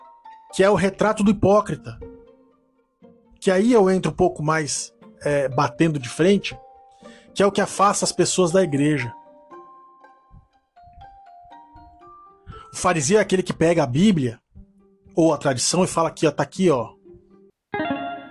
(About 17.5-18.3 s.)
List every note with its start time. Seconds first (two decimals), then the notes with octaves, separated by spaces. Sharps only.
17.74 G#4
17.79 D#4
17.85 F5
17.90 C#4
17.96 F5